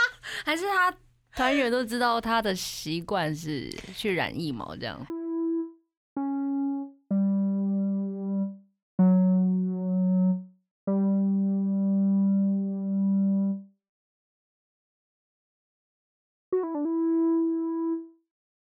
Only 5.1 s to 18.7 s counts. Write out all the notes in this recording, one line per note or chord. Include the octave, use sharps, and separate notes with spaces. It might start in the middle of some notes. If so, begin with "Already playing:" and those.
Already playing: E4
C#4
G3
F#3
G3
F#4
E4
D4
E4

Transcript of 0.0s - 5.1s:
还是他团员都知道他的习惯是去染腋毛这样？